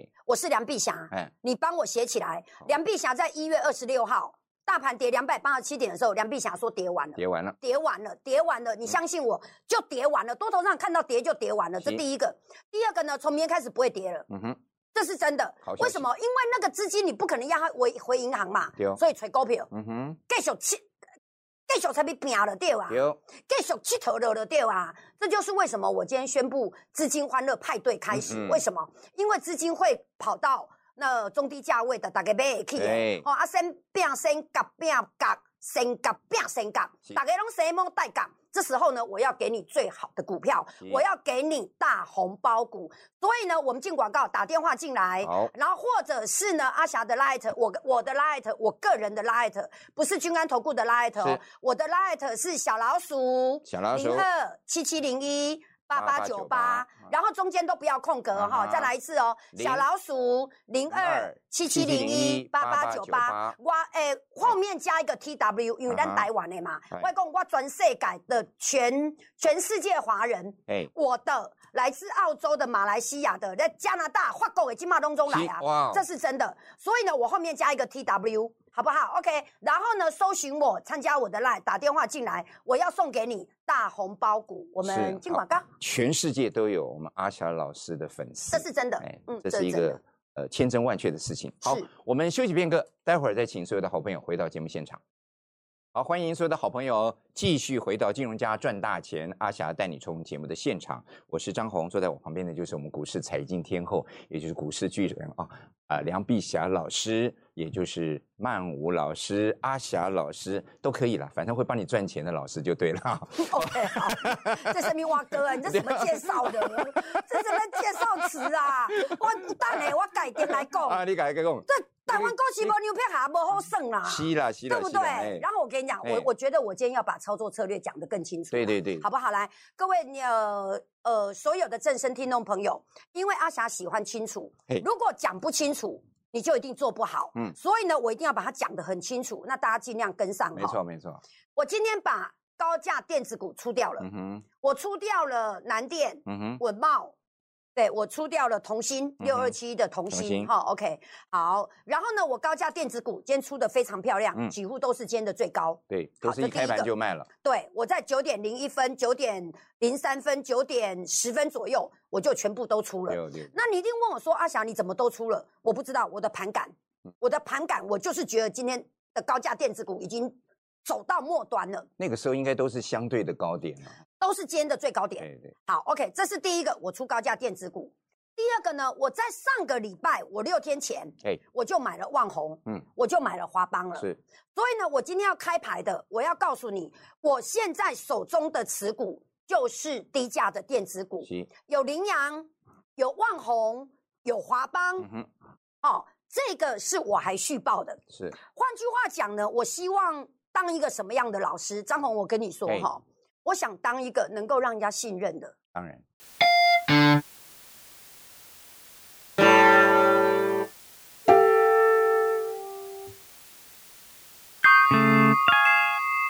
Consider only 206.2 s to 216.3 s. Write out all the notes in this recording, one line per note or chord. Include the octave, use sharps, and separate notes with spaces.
F5
D3
A2 G3
G4 A4 F5
C#6 D#6 G6 C7
C#3 A3
F5 G#5
C7 E7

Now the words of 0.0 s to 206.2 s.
我是梁碧霞，你帮我写起来。梁碧霞在一月二十六号。大盘跌两百八十七点的时候，梁碧霞说跌完了，跌完了，跌完了，跌完了。你相信我，就跌完了。多头上看到跌就跌完了，这第一个。第二个呢，从明天开始不会跌了。嗯哼，这是真的。为什么？因为那个资金你不可能要它回回银行嘛。所以吹股票。嗯哼。继续吃，继续才被拼了掉啊。继续吃头了了掉啊。这就是为什么我今天宣布资金欢乐派对开始。为什么？因为资金会跑到。那中低价位的大家买起哦，啊，先变先夹变夹，先夹变先夹，大家拢先蒙带夹。这时候呢，我要给你最好的股票，我要给你大红包股。所以呢，我们进广告，打电话进来，然后或者是呢，阿霞的 light，我我的 light，我个人的 light，不是君安投顾的 light，我的 light 是小老鼠小老鼠。零二七七零一。八八九八，然后中间都不要空格哈，再来一次哦，小老鼠零二七七零一八八九八，我诶后面加一个 T W，因为咱台湾的嘛，外公我全世界的全全世界华人，哎，我的来自澳洲的、马来西亚的、在加拿大、法国的金马东中来啊，这是真的，所以呢，我后面加一个 T W。好不好？OK，然后呢，搜寻我，参加我的 Line，打电话进来，我要送给你大红包股。我们进广告，全世界都有我们阿霞老师的粉丝，这是真的，嗯，这是一个呃千真万确的事情。好，我们休息片刻，待会儿再请所有的好朋友回到节目现场。好，欢迎所有的好朋友继续回到金融家赚大钱，阿霞带你冲节目的现场。我是张红，坐在我旁边的就是我们股市财经天后，也就是股市巨人啊啊梁碧霞老师，也就是曼舞老师、阿霞老师都可以了，反正会帮你赚钱的老师就对了。OK，好，这是明华哥啊，你这什么介绍的？这什么介绍词啊？我等下我改天来讲啊，你改改讲。这台湾股市无牛票还不好胜啦，是啦，是啦，对不对？然后我跟你讲，我我觉得我今天要把操作策略讲得更清楚，对对对，好不好？来，各位你呃呃，所有的正声听众朋友，因为阿霞喜欢清楚，如果讲不清楚，你就一定做不好，嗯，所以呢，我一定要把它讲得很清楚，那大家尽量跟上，没错没错。我今天把高价电子股出掉了，嗯哼，我出掉了南电，嗯哼，稳茂。对我出掉了同心六二七的同心哈，OK，好，然后呢，我高价电子股今天出的非常漂亮，几乎都是今天的最高，对，都是一开盘就卖了。对我在九点零一分、九点零三分、九点十分左右，我就全部都出了。那你一定问我说，阿霞你怎么都出了？我不知道，我的盘感，我的盘感，我就是觉得今天的高价电子股已经。走到末端了，那个时候应该都是相对的高点了，都是今天的最高点。对对，好，OK，这是第一个，我出高价电子股。第二个呢，我在上个礼拜，我六天前，哎，我就买了万红，嗯，我就买了华邦了。是，所以呢，我今天要开牌的，我要告诉你，我现在手中的持股就是低价的电子股，有羚羊，有万红，有华邦，嗯哦，这个是我还续报的。是，换句话讲呢，我希望。当一个什么样的老师，张红，我跟你说哈，我想当一个能够让人家信任的。当然，